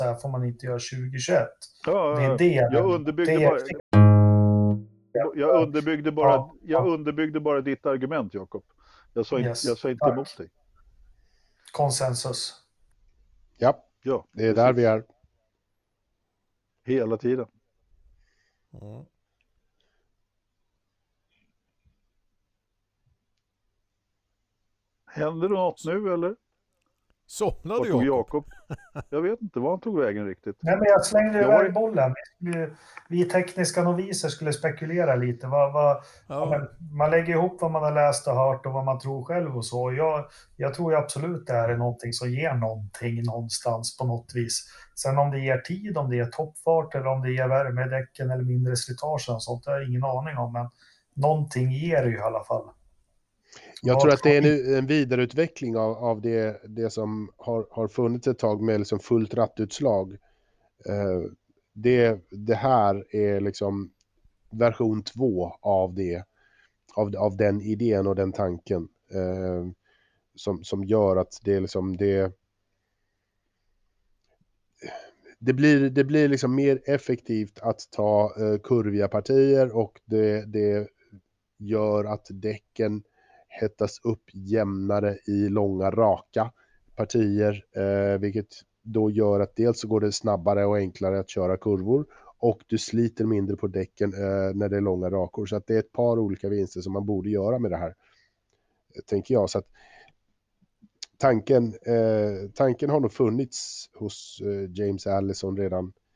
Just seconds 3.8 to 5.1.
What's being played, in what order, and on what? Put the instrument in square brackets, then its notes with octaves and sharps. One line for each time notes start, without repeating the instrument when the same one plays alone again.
[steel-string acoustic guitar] G#2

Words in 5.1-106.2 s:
jag underbyggde bara, ja, jag underbyggde bara ditt argument, Jakob. Jag sa, Yes, inte, jag sa inte emot dig. Konsensus. Ja, Ja, det är där vi är. hela tiden. Mm. Händer det något nu eller? Somnade Jakob? Jakob? Jag vet inte var han tog vägen riktigt. Nej, men jag slängde iväg har- bollen. Vi, vi tekniska noviser skulle spekulera lite. Vad, vad, ja. Men man lägger ihop vad man har läst och hört och vad man tror själv och så. Jag, jag tror ju absolut det här är någonting som ger någonting någonstans på något vis. Sen om det ger tid, om det ger toppfart eller om det ger värme i däcken eller mindre slitage och sånt, det har jag ingen aning om. Men någonting ger det ju i alla fall. Jag Ja, tror att det är en, en vidareutveckling av, av det, det som har, har funnits ett tag med liksom fullt rattutslag. Eh, det, det här är liksom version två av det. Av, av den idén och den tanken. Eh, som, som gör att det är liksom det... Det blir, det blir liksom mer effektivt att ta eh, kurviga partier och det, det gör att däcken hettas upp jämnare i långa raka partier, eh, vilket då gör att dels så går det snabbare och enklare att köra kurvor och du sliter mindre på däcken eh, när det är långa rakor. Så att det är ett par olika vinster som man borde göra med det här, tänker jag. Så att tanken, eh, tanken har nog funnits hos eh, James Allison redan,